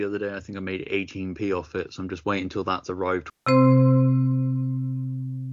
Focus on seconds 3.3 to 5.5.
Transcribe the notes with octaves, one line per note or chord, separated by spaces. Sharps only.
C3 C4 C5 C6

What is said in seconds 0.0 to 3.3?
other day. I think I made 18p off it, so I'm just waiting until that's arrived